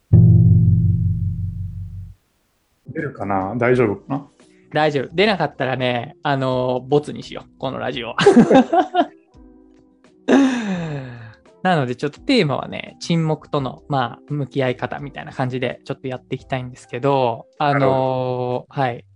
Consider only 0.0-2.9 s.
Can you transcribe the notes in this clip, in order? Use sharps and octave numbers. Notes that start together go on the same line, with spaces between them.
F#1 G2 A#2 E3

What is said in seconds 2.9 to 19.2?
出るかな？大丈夫かな？大丈夫。出なかったらね、あの、ボツにしよう。このラジオ。なので、ちょっとテーマはね、沈黙との、まあ、向き合い方みたいな感じで、ちょっとやっていきたいんですけど、あのはい。